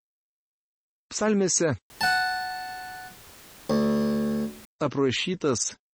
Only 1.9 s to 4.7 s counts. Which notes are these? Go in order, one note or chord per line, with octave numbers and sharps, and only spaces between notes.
F#5 A5
D2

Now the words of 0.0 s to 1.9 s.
Psalmėse